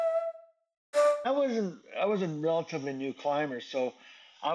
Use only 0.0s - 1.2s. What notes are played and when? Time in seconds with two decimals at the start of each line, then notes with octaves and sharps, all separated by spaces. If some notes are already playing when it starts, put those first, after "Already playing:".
Already playing: E5
0.95 D5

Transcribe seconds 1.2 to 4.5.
I wasn't I was a relatively new climber, so I